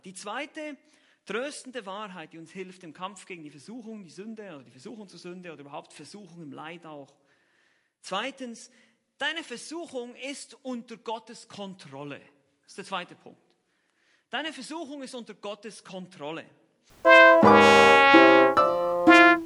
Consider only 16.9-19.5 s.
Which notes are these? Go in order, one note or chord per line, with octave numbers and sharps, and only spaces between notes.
E4 C5
D#2 G#2 C#4 B4 D6
C3 E4
F3 D5 E6
E4 F4